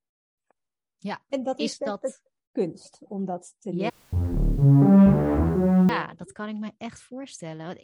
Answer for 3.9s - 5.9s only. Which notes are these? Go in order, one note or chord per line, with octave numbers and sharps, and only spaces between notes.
F2
D1
C#3
G3
D2
E2
F#3